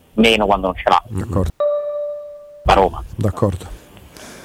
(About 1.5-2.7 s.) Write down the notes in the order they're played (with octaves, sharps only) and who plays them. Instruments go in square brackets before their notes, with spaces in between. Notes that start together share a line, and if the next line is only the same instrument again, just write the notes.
[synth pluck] D5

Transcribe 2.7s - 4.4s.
la Roma. D'accordo.